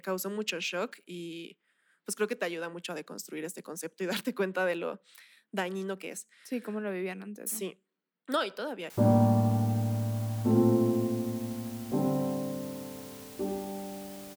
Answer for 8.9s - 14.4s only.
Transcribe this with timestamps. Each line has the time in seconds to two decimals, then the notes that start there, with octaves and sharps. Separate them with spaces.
8.97 A2 G3 A#3 D4 G4
10.45 A#2 A3 C4 F4
11.92 D3 G3 C4
13.39 G3 D4 G4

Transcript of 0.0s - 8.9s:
causó mucho shock y pues creo que te ayuda mucho a deconstruir este concepto y darte cuenta de lo dañino que es. Sí, como lo vivían antes. ¿no? Sí. No, y todavía